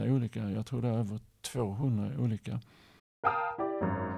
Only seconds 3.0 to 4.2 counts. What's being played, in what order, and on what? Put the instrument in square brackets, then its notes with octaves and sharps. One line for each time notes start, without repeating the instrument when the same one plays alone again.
[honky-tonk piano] A#4 F5 G5 A5 D#6 F6
E4 G4 D5
G#1 F#2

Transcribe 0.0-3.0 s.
olika, jag tror det är över 200 olika,